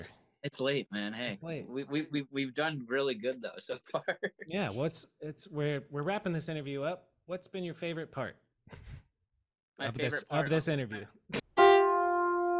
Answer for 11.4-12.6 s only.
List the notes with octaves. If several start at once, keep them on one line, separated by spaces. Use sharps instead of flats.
F4 G4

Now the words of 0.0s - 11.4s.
It's- It's late, man. Hey, It's late. We we we we've done really good though so far. Yeah, what's it's we're we're wrapping this interview up. What's been your favorite part My of favorite this part of this interview?